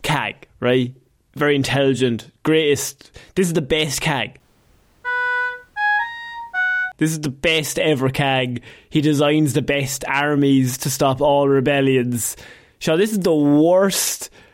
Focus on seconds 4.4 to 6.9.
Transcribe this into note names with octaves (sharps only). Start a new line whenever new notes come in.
B4
G#5
A#5
F#5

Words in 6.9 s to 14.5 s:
This is the best ever Kang. He designs the best armies to stop all rebellions. So this is the worst